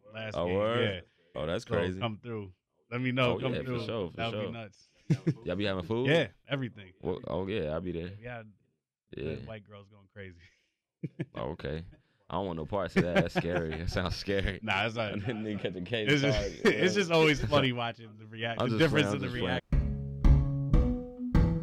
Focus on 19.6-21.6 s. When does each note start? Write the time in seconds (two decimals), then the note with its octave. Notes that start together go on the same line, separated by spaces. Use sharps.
19.72 C#2
20.24 C#3
20.73 B3
21.35 E3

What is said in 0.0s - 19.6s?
last Oh, game. word? Yeah. Oh, that's So crazy. come through. Let me know. Oh, come yeah, for through. sure, for that would sure. be nuts. Y'all be having food? Yeah, everything. Well, oh yeah, I'll be there. Yeah, Yeah. white girls going crazy. Oh, okay. I don't want no parts of that. That's scary. That sounds scary. Nah, it's not. And then they catch a case. It's just, card. it's just always funny watching the reaction, the difference playing, in the just playing.